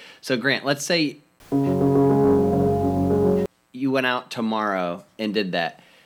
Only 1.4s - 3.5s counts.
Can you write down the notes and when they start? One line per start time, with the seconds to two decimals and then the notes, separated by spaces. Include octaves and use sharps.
1.52 C#3
1.66 F#2
1.81 C#3
1.95 C#3
2.09 G#3
2.24 F#1
2.38 F#2
2.52 F#1
2.67 F#1
2.82 F#2
2.95 F#1
3.10 G#3
3.24 F#3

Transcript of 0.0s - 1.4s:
So Grant, let's say